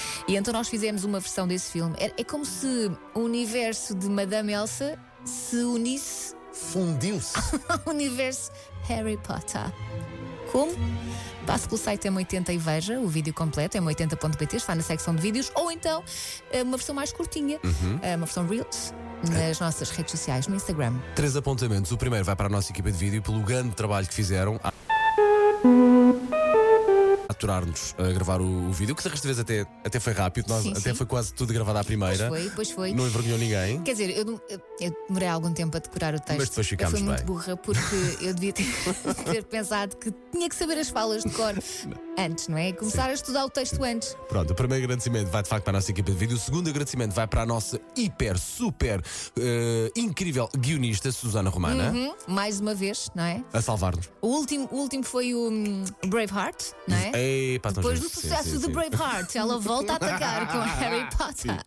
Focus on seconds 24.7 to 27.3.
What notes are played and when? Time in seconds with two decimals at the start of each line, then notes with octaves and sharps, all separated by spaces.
24.90 A5
25.18 G#4
25.64 B3
26.32 D#5
26.54 A4
26.88 G4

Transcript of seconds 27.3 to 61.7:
aturar-nos a gravar o, o vídeo, que desta vez até, até foi rápido, nós, Sim, até sim. foi quase tudo gravado à primeira. Pois foi, pois foi. Não envergonhou ninguém. Quer dizer, eu, não- eu- demorei algum tempo a decorar o texto. Mas depois ficámos eu fui muito bem. burra porque eu devia ter, ter pensado que tinha que saber as falas de cor antes, não é? Começar a estudar o texto antes. Pronto, o primeiro agradecimento vai de facto para a nossa equipa de vídeo. O segundo agradecimento vai para a nossa hiper, super, eh, incrível guionista, Susana Romana, Hum, mais uma vez, não é? a salvar-nos. O último, o último foi o hum, Braveheart, não é? Epá, tão Depois do Sim, sucesso sim, do sim. Braveheart, ela volta a atacar com Harry Potter.